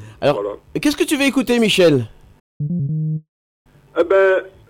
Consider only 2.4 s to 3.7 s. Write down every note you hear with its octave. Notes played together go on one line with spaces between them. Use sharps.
D3
F3
C#3
D#3